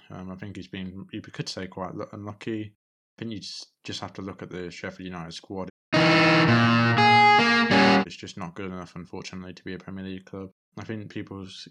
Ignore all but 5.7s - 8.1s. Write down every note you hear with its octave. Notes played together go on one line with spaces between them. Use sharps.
E3 D#4
A#2
G#4
A#3
G3 C#4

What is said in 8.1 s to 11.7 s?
It's just not good enough, unfortunately, to be a Premier League club. I think people